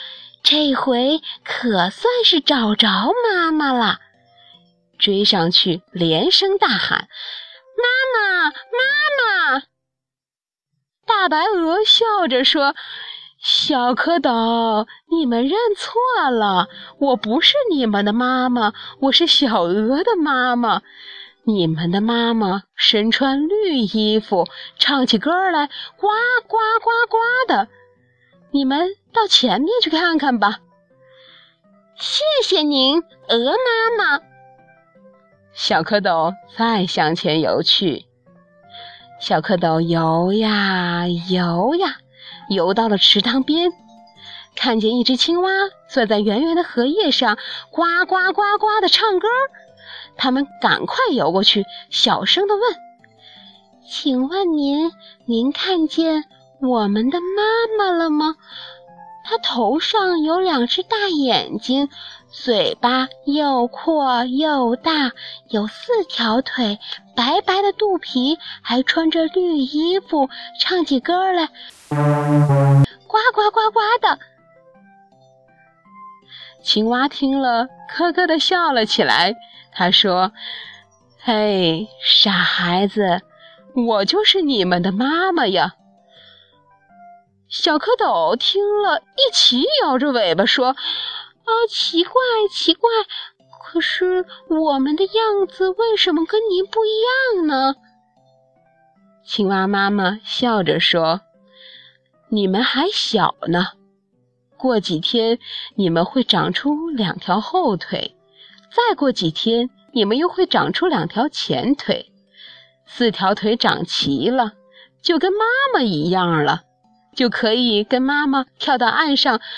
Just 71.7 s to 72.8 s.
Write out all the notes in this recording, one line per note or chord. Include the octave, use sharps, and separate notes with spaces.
D3
C#3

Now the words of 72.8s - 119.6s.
呱呱呱呱的。青蛙听了，咯咯的笑了起来。他说：“嘿，傻孩子，我就是你们的妈妈呀！小蝌蚪听了一起摇着尾巴说：“啊，奇怪，奇怪！可是我们的样子为什么跟您不一样呢？”青蛙妈妈笑着说：“你们还小呢，过几天你们会长出两条后腿，再过几天。”你们又会长出两条前腿，四条腿长齐了，就跟妈妈一样了，就可以跟妈妈跳到岸上